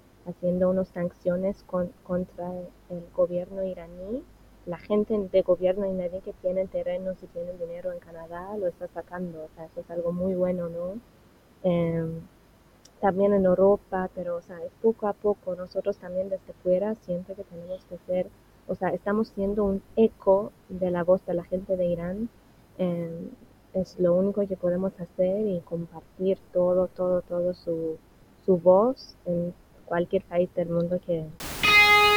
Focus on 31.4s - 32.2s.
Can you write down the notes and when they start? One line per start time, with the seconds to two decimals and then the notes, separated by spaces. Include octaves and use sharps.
31.65 G#4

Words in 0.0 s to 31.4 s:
haciendo unas sanciones con- contra el gobierno iraní. La gente de gobierno iraní que tiene terrenos y tiene dinero en Canadá lo está sacando. O sea, eso es algo muy bueno, ¿no? Em, también en Europa, pero o sea, es poco a poco, nosotros también desde fuera siempre que tenemos que ser, o sea, estamos siendo un eco de la voz de la gente de Irán, eh, es lo único que podemos hacer y compartir todo, todo, todo su, su voz en cualquier país del mundo que,